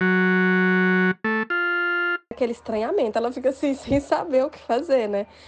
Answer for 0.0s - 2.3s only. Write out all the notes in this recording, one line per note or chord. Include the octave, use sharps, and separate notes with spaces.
F#3
A3
F4